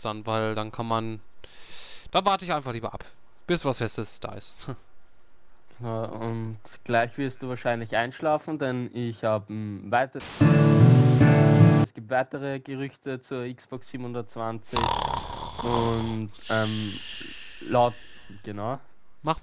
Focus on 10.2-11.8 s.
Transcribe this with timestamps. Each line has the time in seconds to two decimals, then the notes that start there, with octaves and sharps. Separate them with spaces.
10.41 A2 D3 E3 D4
10.80 B2
11.20 A2 D3 E3 D4
11.60 A2 E3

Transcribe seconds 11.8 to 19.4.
es gibt weitere Gerüchte zur Xbox 720 und ähm, laut, genau, Mach